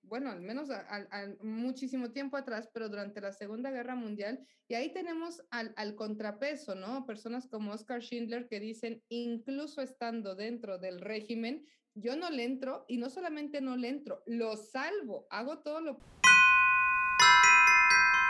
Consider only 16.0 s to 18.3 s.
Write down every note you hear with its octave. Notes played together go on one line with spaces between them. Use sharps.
C6 F#6 B6 D#7
B5 E6 G6 A6 C7
B6 D#7
A6 C7
G6 B6
C6